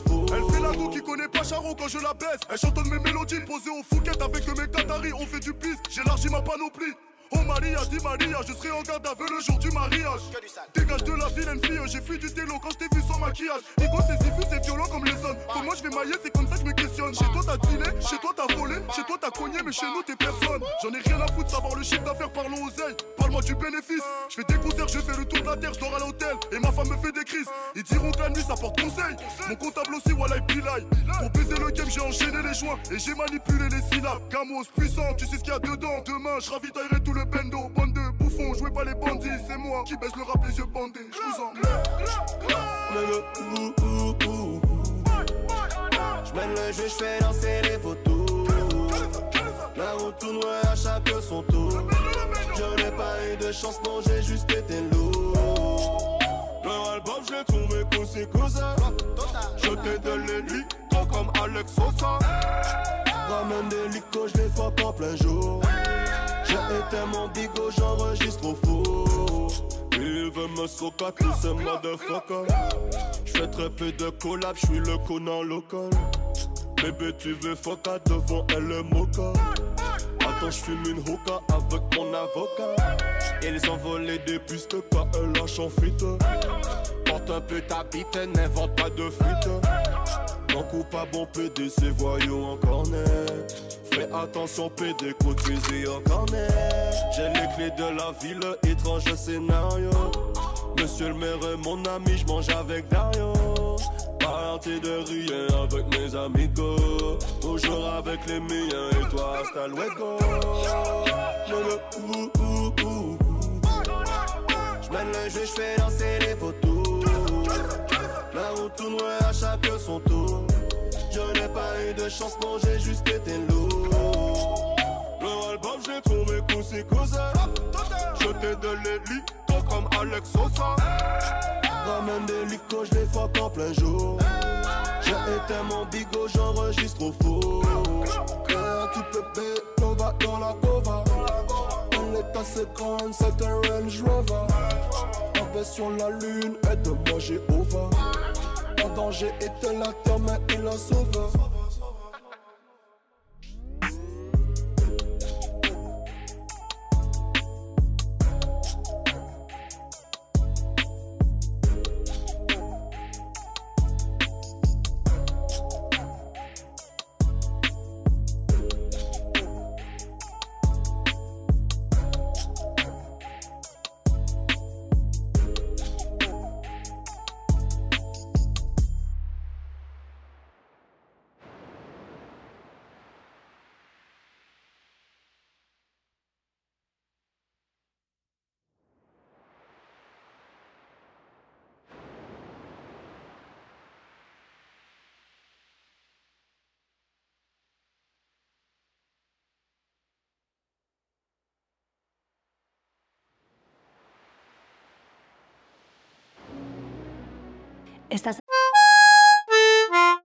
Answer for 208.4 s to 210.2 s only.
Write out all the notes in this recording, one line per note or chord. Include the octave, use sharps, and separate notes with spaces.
C5
G#5
A4
F4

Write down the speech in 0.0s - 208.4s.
faux. Elle fait la go qui connaît pas Charo quand je la baisse. Elle chantonne mes mélodies posées au Fouquet avec mes Qataris. On fait du piste, j'élargis ma panoplie. Oh Maria, dit Maria, je serai en garde à vue le jour du mariage. Dégage de la vilaine fille, j'ai fui du télo quand je t'ai vu sans maquillage. Ego c'est diffus, c'est violent comme les hommes. Pour moi je vais mailler, c'est comme ça que je me questionne. Chez toi t'as dîné, chez toi t'as volé, chez toi t'as cogné, mais chez nous t'es personne. J'en ai rien à foutre, savoir le chiffre d'affaires, parlons aux ailes. Parle-moi du bénéfice. Je fais des concerts, je fais le tour de la terre, je dors à l'hôtel et ma femme me fait des crises. Ils diront que la nuit ça porte conseil. Mon comptable aussi, voilà, pilai. Pour baiser le game, j'ai enchaîné les joints et j'ai manipulé les syllabes. Camos puissant, tu sais ce qu'il y a dedans. Demain, je ravitaillerai tout le bendo. Bande de bouffons, jouez pas les bandits, c'est moi qui baisse le rap les yeux bandés. Je vous en J'mène le jeu, j'fais danser les photos. La route tourne à chaque son tour. Je n'ai pas eu de chance, non, j'ai juste été lourd. Leur album, je l'ai trouvé cousi cousin. Je t'ai donné lui, comme Alex Sosa. Ramène des licos, je les fuck en plein jour. J'ai été mon bigo, j'enregistre au four. Il veut me soca, tous ces motherfuckers. J'fais très peu de collab, j'suis le connard local. Bébé, tu veux foca devant elle le mocha. Attends, j'fume une hookah avec mon avocat. Ils ont volé des pistes quand elle lâche en fuite. Porte un peu ta bite, n'invente pas de fuite. Non coupable, bon PD, c'est voyou en cornet. Fais attention, PD, coup de cornet. J'ai les clés de la ville, étrange scénario. Monsieur le maire mon ami, je mange avec Dario. Parti de rien avec mes amigos. Toujours avec les miens et toi, hasta luego. J'mène le jeu, j'fais danser les photos. La route tourne à chaque son tour. Je n'ai pas eu de chance, non, j'ai juste été lourd. Le album, j'ai trouvé coussi cousin. Je t'ai donné lit, toi comme Alex Sosa. Ramène des licos, je les fuck en plein jour. J'ai été mon bigo, j'enregistre au four. Quand peux payer, on va dans la cova. On est assez grande, c'est un Range Rover. Baisse sur la lune, aide-moi Jéhovah en danger était là, mais il a sauveur. ¿Estás